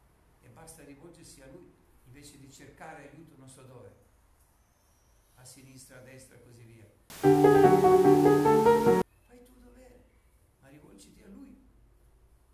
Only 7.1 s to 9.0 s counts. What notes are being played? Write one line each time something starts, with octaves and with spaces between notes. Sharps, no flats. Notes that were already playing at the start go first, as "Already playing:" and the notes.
D3 G4
G#4
G4
F#3 F#4
F#4
D3 G4
G#4
A3 A4
A#4
F#3 A#4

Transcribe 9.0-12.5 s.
Fai tuo dovere, ma rivolgiti a Lui.